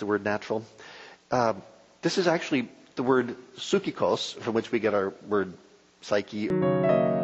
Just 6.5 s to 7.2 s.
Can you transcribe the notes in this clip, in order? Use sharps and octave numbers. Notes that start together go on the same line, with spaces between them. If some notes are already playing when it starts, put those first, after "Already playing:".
Already playing: D#3 F#3
C#3 C#5
E5
A#3 D#5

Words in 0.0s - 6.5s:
the word natural. Uh, this is actually the word psychikos, from which we get our word psyche